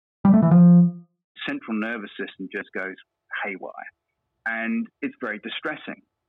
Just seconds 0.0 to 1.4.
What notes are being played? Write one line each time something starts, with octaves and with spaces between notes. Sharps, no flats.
G3
A3
E3
F3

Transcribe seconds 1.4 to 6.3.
central nervous system just goes haywire, and it's very distressing.